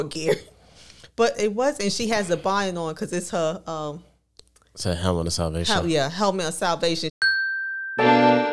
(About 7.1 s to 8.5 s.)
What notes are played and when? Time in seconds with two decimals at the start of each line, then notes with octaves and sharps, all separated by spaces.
7.22 G6
7.98 B2 A#3 D4 A4 D5 G5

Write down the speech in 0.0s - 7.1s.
gear, but it was, and she has a bonnet on because it's her um, It's a helmet of salvation. Hel- yeah, helmet of salvation.